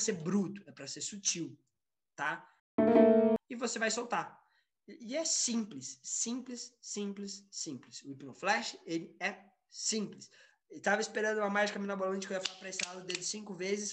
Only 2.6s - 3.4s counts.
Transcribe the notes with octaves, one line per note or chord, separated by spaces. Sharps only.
A3
A#3
A3